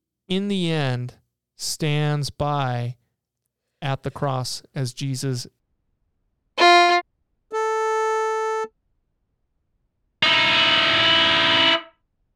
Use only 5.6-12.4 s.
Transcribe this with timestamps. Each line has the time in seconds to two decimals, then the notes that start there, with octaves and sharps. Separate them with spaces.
6.58 F4
7.53 A4
10.23 D#4 E4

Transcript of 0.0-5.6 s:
in the end stands by at the cross as Jesus